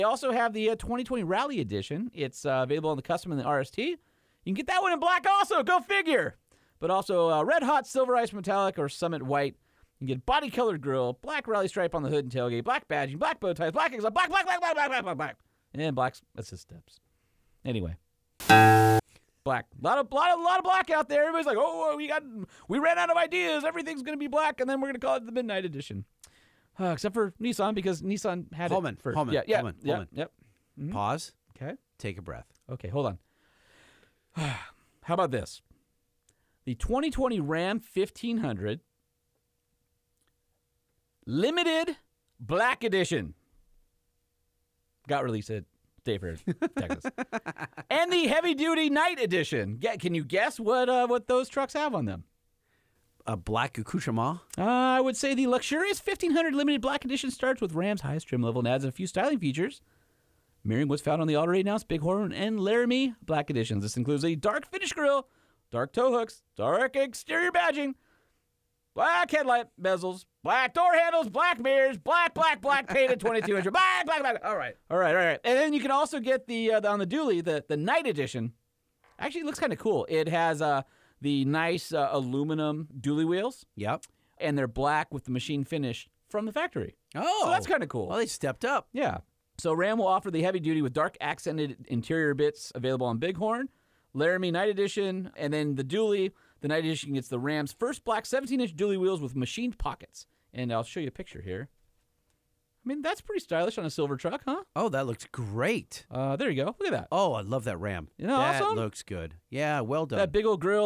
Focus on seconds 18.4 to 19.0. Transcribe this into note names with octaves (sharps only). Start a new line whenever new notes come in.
A2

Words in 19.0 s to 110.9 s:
black. A lot of, lot of, lot of black out there. Everybody's like, oh, we got, we ran out of ideas. Everything's gonna be black, and then we're gonna call it the Midnight Edition. Uh, except for Nissan because Nissan had Holman, it first. Holman, yeah, yeah, Holman, yeah, Holman. Yep. Pause. Okay. Take a breath. Okay, hold on. How about this? The 2020 Ram 1500 limited black edition got released at Fair, Texas, and the heavy duty night edition. Get, can you guess what uh, what those trucks have on them? A black accoutrement. Uh, I would say the luxurious 1500 limited black edition starts with Ram's highest trim level and adds a few styling features. Mirroring what's found on the already announced Bighorn and Laramie black editions. This includes a dark finish grille, dark tow hooks, dark exterior badging, black headlight bezels, black door handles, black mirrors, black, black, black painted 22 inch, black, black, black. All right, all right, all right. And then you can also get the uh, on the dually the the night edition. Actually, it looks kind of cool. It has uh, the nice uh, aluminum dually wheels Yep. and they're black with the machine finish from the factory. Oh, So that's kind of cool. Well, they stepped up. yeah. So Ram will offer the heavy duty with dark accented interior bits available on Bighorn, Laramie Night Edition, and then the dually. The Night Edition gets the Ram's first black 17 inch dually wheels with machined pockets. And I'll show you a picture here. I mean, that's pretty stylish on a silver truck, huh? Oh, that looks great. Uh, there you go. Look at that. Oh, I love that Ram. Isn't that that awesome? looks good. Yeah, well done. That big old grill